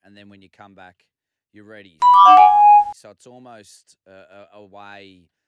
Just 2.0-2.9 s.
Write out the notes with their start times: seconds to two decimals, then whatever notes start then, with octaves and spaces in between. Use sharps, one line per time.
2.02 B5
2.14 D6
2.25 F#5
2.37 G#5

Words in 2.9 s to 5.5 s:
So it's almost a, a, a way